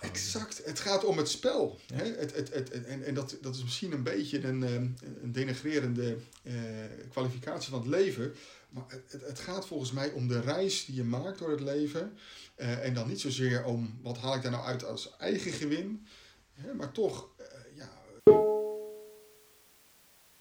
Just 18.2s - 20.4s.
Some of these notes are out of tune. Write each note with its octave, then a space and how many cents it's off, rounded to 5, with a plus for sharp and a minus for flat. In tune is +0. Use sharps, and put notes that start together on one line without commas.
G#4 +45